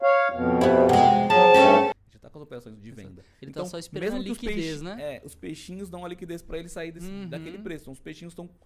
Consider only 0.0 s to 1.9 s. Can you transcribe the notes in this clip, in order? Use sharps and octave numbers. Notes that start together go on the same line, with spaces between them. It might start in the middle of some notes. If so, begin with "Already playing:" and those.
C#5 F5
F2 B2
B3 E4 G4 C5 F5
C3 G#3 F#5 G5
F3 F#3 G#4 A5
G2 A3 C4 C#4 G4